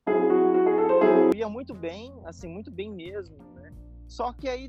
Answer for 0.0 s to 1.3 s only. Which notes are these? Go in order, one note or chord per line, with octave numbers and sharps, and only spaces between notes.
F#3 C4 E4 G#4
F#4
F#4
G#4
A4
C5
F#3 C4 E4 G#4